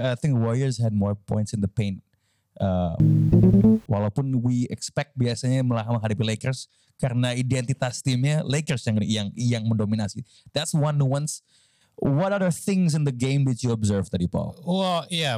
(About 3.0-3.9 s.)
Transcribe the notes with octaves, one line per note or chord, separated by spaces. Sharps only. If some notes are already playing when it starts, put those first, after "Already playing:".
Already playing: A2 D#3
A2 F3
F#3
G3
A3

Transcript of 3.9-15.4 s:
walaupun we expect biasanya melah- menghadapi Lakers karena identitas timnya Lakers yang yang yang mendominasi. That's one nuance. What other things in the game did you observe tadi, Paul? Well, yeah,